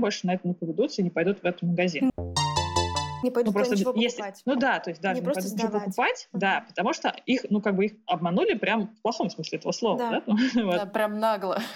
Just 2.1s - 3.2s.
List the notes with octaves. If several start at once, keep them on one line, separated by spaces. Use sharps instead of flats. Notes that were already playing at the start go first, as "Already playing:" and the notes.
F2
D3 A#5 C6
F2 A5 B5
F2 A5 B5
D3 A5 B5